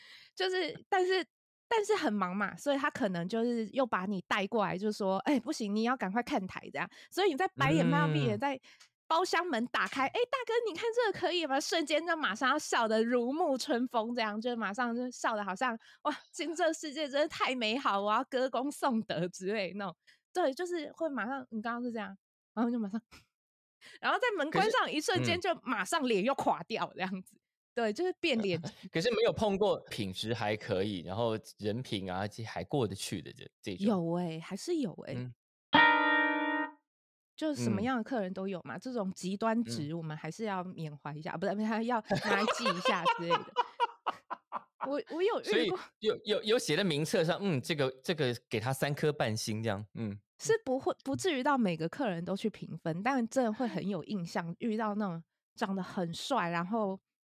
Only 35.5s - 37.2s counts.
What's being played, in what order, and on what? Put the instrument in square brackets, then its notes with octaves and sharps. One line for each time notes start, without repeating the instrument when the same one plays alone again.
[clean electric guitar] D4 D#4 F#4 A#4 B4